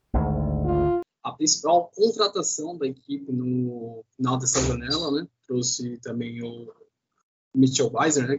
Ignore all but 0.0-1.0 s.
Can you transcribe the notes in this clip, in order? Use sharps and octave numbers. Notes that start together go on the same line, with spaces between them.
G#1 D2
F4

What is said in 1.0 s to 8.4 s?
a principal contratação da equipe no final dessa janela, né? Trouxe também o Mitchell Weiser, né?